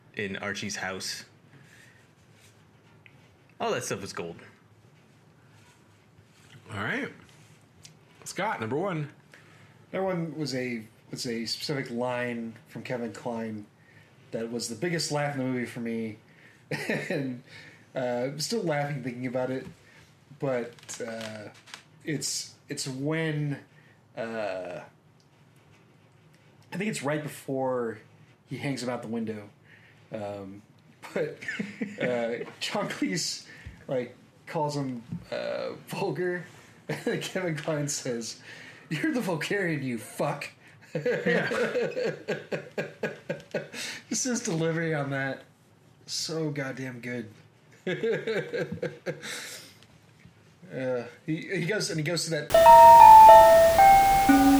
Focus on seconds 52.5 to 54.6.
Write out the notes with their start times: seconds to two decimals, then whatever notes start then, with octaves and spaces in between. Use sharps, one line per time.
52.54 E5
52.66 A#5
53.00 A5
53.29 E5
53.78 G5
54.29 C#4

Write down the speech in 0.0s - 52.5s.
in Archie's house. All that stuff was gold. All right, Scott, number one. That one was a was a specific line from Kevin Kline that was the biggest laugh in the movie for me, and uh, I'm still laughing thinking about it. But uh, it's it's when uh, I think it's right before he hangs him out the window. Um, but uh, John like calls him uh, vulgar, Kevin Kline says, "You're the Vulgarian, you fuck." This is delivery on that, so goddamn good. uh, he he goes and he goes to that.